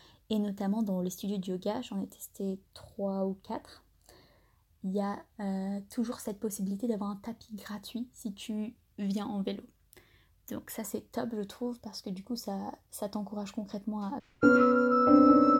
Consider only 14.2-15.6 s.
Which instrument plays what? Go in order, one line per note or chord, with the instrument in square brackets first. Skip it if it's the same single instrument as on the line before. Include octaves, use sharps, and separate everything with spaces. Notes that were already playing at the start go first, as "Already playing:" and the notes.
[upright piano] B3 C#4 [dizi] F6
[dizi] E6
F6
E6
[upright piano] C4 D4
C#4 D#4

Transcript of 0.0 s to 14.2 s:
Et notamment dans les studios de yoga, j'en ai testé 3 ou 4 il y a euh, toujours cette possibilité d'avoir un tapis gratuit si tu viens en vélo. Donc ça c'est top je trouve parce que du coup ça, ça t'encourage concrètement à,